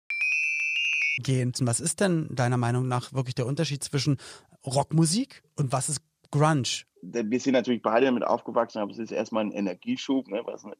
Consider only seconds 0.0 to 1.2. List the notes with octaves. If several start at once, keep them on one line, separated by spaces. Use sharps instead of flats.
D7
D#7
E7
E7
E7
F7
E7
D#7
C#7